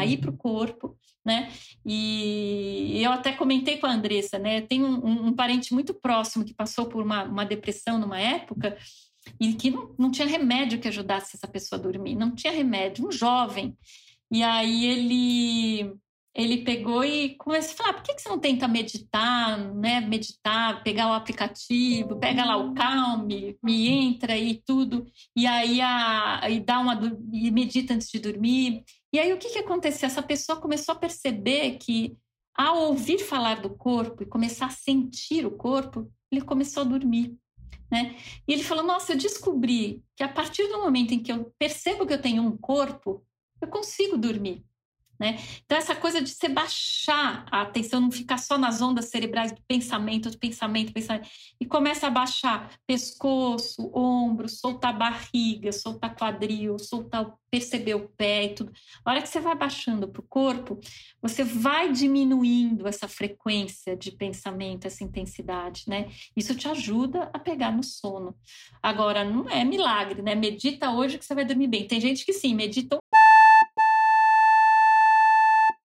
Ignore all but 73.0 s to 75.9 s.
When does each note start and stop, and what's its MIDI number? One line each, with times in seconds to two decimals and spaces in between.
73.13 73.61 81
73.78 75.69 81